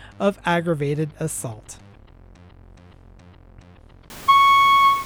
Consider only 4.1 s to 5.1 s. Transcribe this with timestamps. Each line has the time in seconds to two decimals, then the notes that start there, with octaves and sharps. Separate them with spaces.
4.28 C#6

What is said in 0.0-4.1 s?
of aggravated assault.